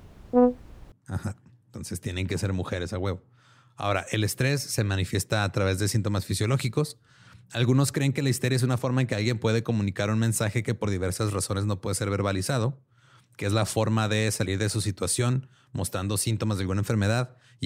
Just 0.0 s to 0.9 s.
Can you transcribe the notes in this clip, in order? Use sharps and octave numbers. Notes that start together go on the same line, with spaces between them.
B3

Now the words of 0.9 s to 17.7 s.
Ajá. Entonces tienen que ser mujeres a huevo. Ahora, el estrés se manifiesta a través de síntomas fisiológicos. Algunos creen que la histeria es una forma en que alguien puede comunicar un mensaje que por diversas razones no puede ser verbalizado, que es la forma de salir de su situación mostrando síntomas de alguna enfermedad y